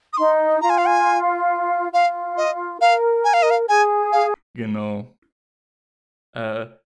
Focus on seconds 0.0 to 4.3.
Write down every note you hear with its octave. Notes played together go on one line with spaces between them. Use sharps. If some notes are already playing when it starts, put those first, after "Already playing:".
D#6
D#4 C6
F4 A#5
G#5
F5
G#5
F4 F5
D#5
A#4 F5
G#5
F5
D#5
F5
G#4 G#5
F5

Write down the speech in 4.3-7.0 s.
Genau. Äh,